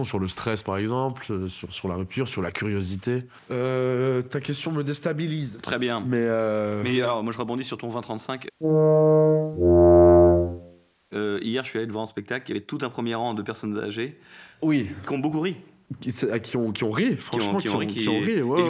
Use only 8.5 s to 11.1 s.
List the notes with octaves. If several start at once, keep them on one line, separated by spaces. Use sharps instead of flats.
D#3
F2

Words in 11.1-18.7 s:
Euh, hier, je suis allé voir un spectacle. Il y avait tout un premier rang de personnes âgées oui, qui ont beaucoup ri. Qui, ont, qui ont ri, franchement, qui ont, ri, qui ont ri, ouais, Et du